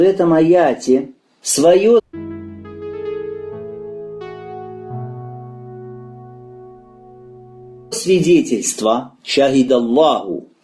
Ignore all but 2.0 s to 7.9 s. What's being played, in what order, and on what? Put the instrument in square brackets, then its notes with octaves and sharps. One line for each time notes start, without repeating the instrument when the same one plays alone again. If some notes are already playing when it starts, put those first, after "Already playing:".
[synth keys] F#2 D#3 G#3 E4
E4
E4
G#4
G#4
A4
G#4
A2 E3 A3
F#4
B2 A3